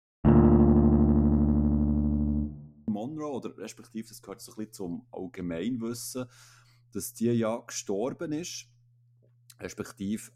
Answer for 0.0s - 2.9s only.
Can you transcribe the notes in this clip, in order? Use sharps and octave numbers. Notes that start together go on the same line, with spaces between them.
D2 A#2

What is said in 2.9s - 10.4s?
Monroe, oder respektive, das gehört so ein bisschen zum Allgemeinwissen, dass die ja gestorben ist, respektive